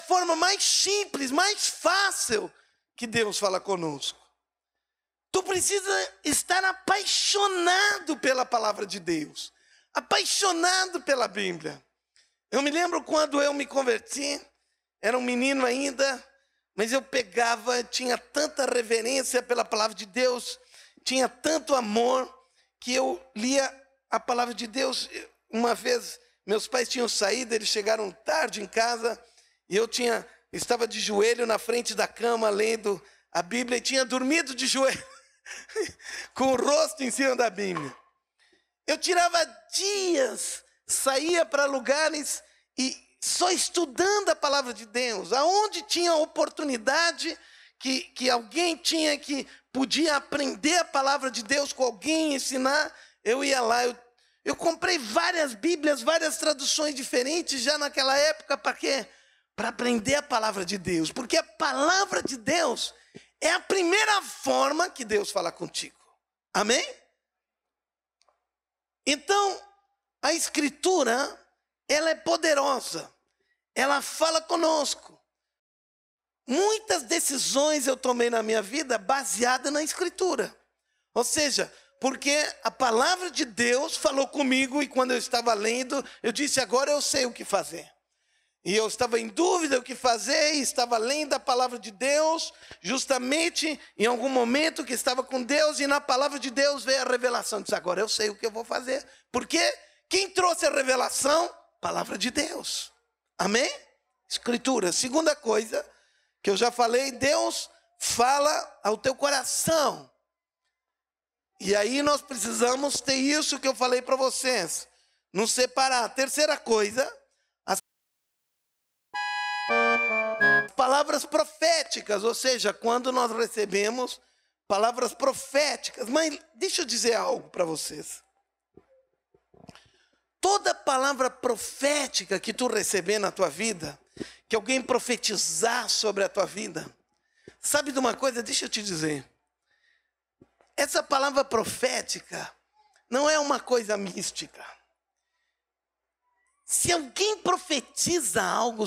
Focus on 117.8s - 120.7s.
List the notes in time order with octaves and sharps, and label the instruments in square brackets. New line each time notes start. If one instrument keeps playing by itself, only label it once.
[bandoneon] G#5 B5
[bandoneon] A#3 D5 G5 [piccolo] D7
[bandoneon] A3
[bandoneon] C#3 G#3 [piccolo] G#6